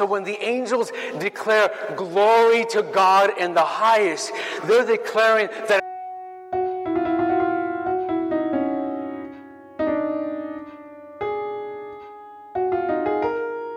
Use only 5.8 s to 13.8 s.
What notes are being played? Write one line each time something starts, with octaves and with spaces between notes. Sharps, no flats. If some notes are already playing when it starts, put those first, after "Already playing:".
Already playing: F#4
F#4
E4
F4
E4
F4
F#4
F4
F#4
E4
D#4
C#4
D#4
D4
G#4
F#4
F4
D#4
G#4
A#4